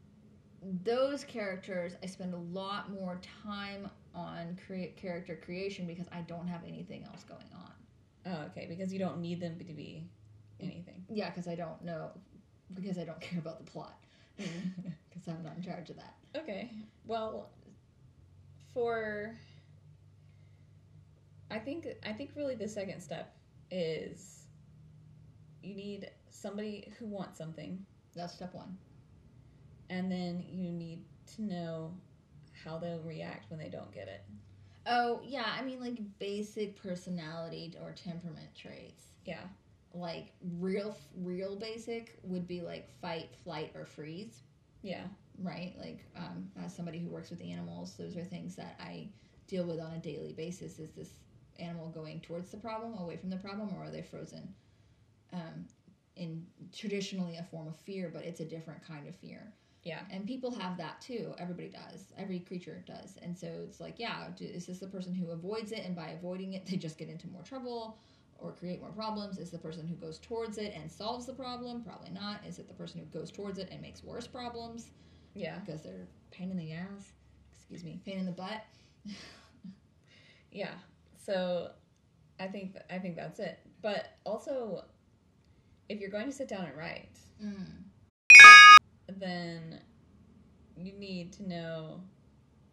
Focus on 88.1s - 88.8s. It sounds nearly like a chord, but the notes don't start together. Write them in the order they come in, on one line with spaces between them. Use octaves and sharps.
D#7 C#7 G#6 D#6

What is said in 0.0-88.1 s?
those characters, I spend a lot more time on create character creation because I don't have anything else going on. Oh, okay, because you don't need them to be anything. Yeah, because I don't know, because I don't care about the plot. Because I'm not in charge of that. Okay. Well, for I think I think really the second step is you need somebody who wants something That's step one. and then you need to know how they'll react when they don't get it. Oh, yeah, I mean, like basic personality or temperament traits. Yeah. Like real, real basic would be like fight, flight, or freeze. Yeah. Right? Like, um, as somebody who works with animals, those are things that I deal with on a daily basis. Is this animal going towards the problem, away from the problem, or are they frozen? Um, in traditionally a form of fear, but it's a different kind of fear. Yeah. And people have that too. Everybody does. Every creature does. And so it's like, yeah, do, is this the person who avoids it and by avoiding it they just get into more trouble or create more problems? Is the person who goes towards it and solves the problem? Probably not. Is it the person who goes towards it and makes worse problems Yeah. because they're pain in the ass? Excuse me, pain in the butt. Yeah. So I think I think that's it. But also if you're going to sit down and write, Mm.